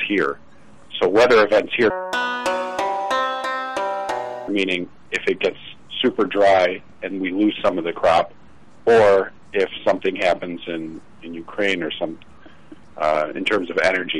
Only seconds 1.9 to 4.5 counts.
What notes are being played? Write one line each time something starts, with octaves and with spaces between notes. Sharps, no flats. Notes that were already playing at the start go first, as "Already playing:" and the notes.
Already playing: F#3
B3
F#3
G3
C4
C4
G3
B2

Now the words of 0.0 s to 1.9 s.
here. So weather events here